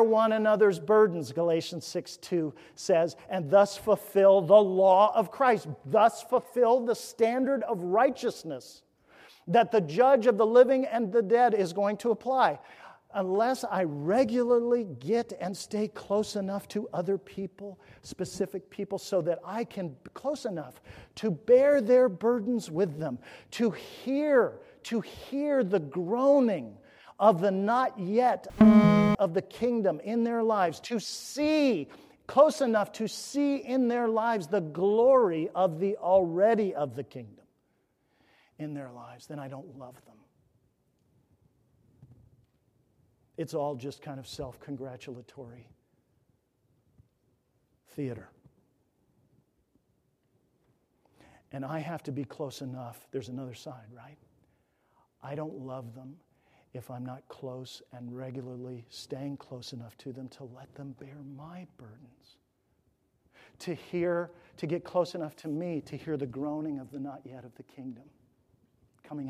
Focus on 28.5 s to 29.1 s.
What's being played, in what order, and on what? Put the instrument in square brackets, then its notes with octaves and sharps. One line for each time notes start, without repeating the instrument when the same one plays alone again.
[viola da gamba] G#3 [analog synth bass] A3
[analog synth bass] E3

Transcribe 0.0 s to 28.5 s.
one another's burdens, Galatians 6 2 says, and thus fulfill the law of Christ, thus fulfill the standard of righteousness. that the judge of the living and the dead is going to apply unless I regularly get and stay close enough to other people, specific people, so that I can close enough to bear their burdens with them, to hear, to hear the groaning of the not yet